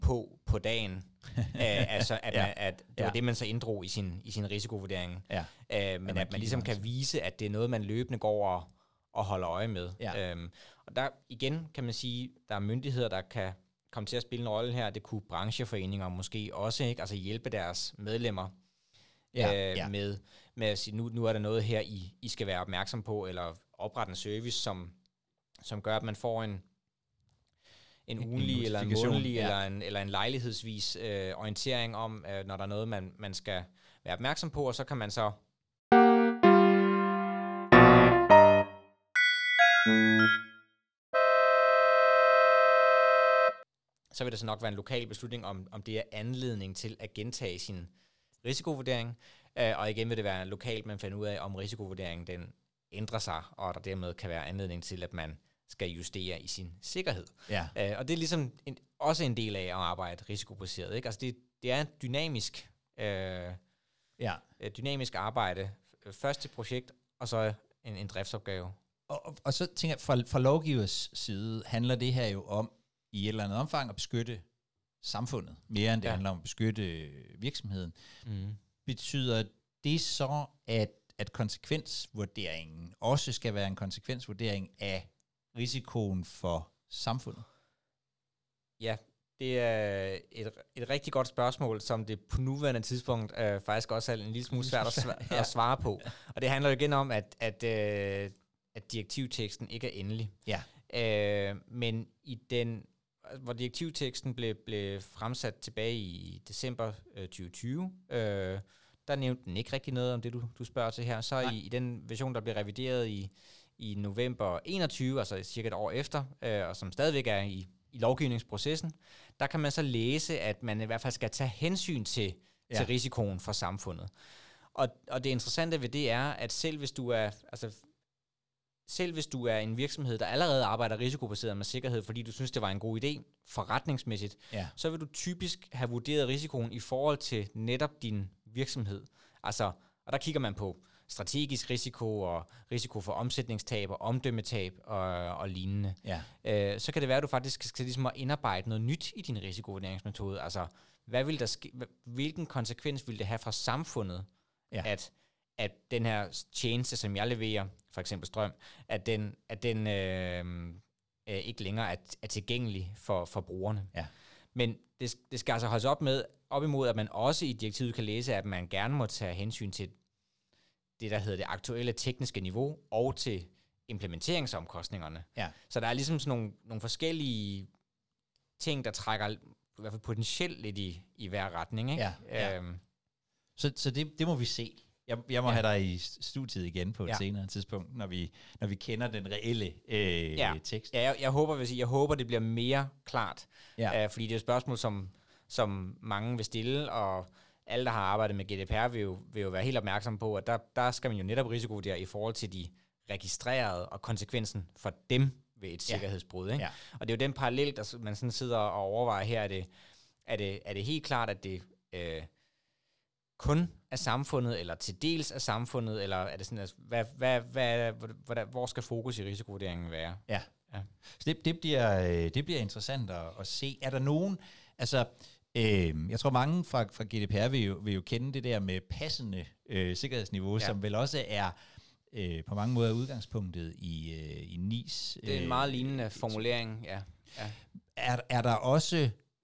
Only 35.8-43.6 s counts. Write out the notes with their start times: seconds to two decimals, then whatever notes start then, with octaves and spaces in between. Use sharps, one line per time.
35.92 A#3 G4 F#5
36.43 G3 F4
37.72 A#1 B2 F4 A6
38.12 F4
38.29 G2 D#5 A#5
39.16 F#6 B6 C#7
39.59 F5 G#6 D#7
39.86 A2
40.19 F6
41.14 C5 D#5 E5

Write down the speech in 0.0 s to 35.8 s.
på på dagen. Æh, altså, at, ja. man, at det var ja. det, man så inddrog i sin, i sin risikovurdering. Ja. Æh, men at man, at man ligesom kan vise, at det er noget, man løbende går og, og holder øje med. Ja. Øhm, og der igen kan man sige, der er myndigheder, der kan komme til at spille en rolle her. Det kunne brancheforeninger måske også, ikke? altså hjælpe deres medlemmer ja, øh, ja. med, med at sige, nu, nu er der noget her, I, I skal være opmærksom på, eller oprette en service, som, som gør, at man får en, en ugenlig, en eller en månedlig, ja. eller, en, eller en lejlighedsvis øh, orientering om, øh, når der er noget, man, man skal være opmærksom på, og så kan man så,